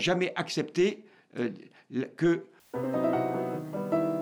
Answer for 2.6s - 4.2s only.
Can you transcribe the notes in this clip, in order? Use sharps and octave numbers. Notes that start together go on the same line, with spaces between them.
C3 B3 B4
C4 C5
F#3 B3 D#4 D#5
E4 E5
C3 F#4 F#5
F#3 B3
D#3
G3 B3
D#3 E4 E5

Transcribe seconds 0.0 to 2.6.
jamais accepté que